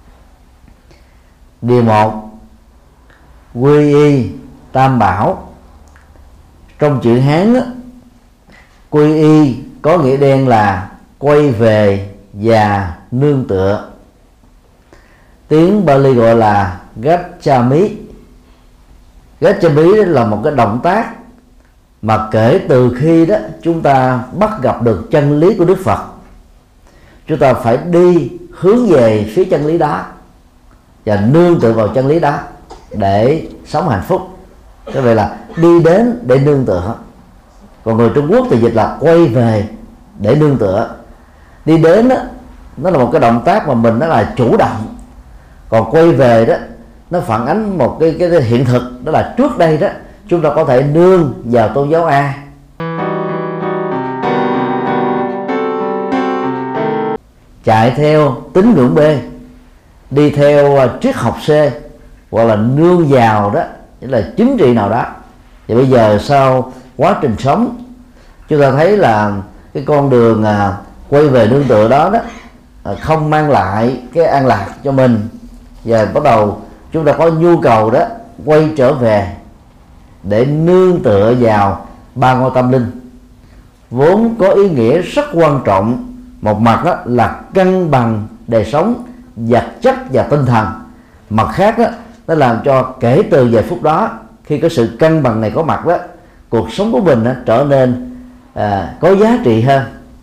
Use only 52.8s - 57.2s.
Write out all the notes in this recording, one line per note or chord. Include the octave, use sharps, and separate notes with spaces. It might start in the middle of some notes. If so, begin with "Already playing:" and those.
Already playing: E3
G3 D#4 F#4
E3
G3 D#4 F#4
C3
D#3 G3 B3 F#4
C3
D#3 G3 B3 F#4
G3
C4 F#4 A4
G3
C4 F#4 A4
C3
D#3 A3 E4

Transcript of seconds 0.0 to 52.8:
điều một quy y tam bảo. Trong chữ hán đó, quy y có nghĩa đen là quay về và nương tựa. Tiếng Bali gọi là gachami gachami là một cái động tác mà kể từ khi đó chúng ta bắt gặp được chân lý của Đức Phật. Chúng ta phải đi hướng về phía chân lý đó và nương tựa vào chân lý đó để sống hạnh phúc. Cái vậy là đi đến để nương tựa. Còn người Trung Quốc thì dịch là quay về để nương tựa. Đi đến đó, nó là một cái động tác mà mình nó là chủ động. Còn quay về đó nó phản ánh một cái, cái, cái hiện thực đó là trước đây đó chúng ta có thể nương vào tôn giáo A